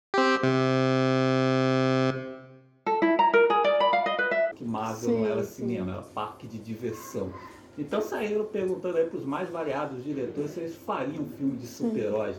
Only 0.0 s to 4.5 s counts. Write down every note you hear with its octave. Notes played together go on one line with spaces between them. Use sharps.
C4 G4
C3
A4
E4
A#5
A#4
G#4
D5
B5
F5
D#5
B4
E5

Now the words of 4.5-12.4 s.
que Marvel Sim, não era sim. cinema, era parque de diversão. Então saíram perguntando aí para os mais variados diretores se eles fariam filme de super-heróis,